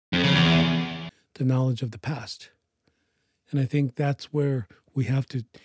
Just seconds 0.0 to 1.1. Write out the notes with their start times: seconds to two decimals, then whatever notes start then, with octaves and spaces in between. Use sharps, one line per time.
0.13 F2
0.23 C#3
0.34 E2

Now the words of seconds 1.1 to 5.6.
the knowledge of the past. And I think that's where we have to